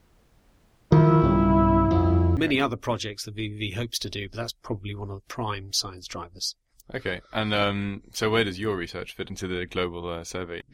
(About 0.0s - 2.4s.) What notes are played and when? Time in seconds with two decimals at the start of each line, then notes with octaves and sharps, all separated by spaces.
0.92 D#3 F3 E4
1.22 B1 G2 C#3
1.91 F2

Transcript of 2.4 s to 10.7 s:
many other projects that VVV hopes to do, but that's probably one of the prime science drivers. Okay. And um, so where does your research fit into the global uh, survey?